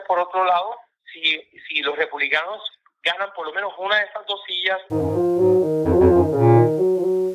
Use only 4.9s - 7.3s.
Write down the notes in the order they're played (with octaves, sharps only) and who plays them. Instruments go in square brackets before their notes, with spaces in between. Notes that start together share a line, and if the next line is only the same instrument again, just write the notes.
[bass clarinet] G#2 [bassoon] D#3
[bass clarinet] F#2
G#2
[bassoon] F3
[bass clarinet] G#2 [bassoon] F#3
[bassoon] D#3
[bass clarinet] F2 [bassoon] D#3
[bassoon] F3
[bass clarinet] F2 [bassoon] F#3
[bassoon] F3
[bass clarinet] F#2
[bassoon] D#3
[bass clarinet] A#2 [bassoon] C#3
[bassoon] D#3
F#3
F3
F#3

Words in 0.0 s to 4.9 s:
por otro lado, si, si los republicanos ganan por lo menos una de esas dos sillas,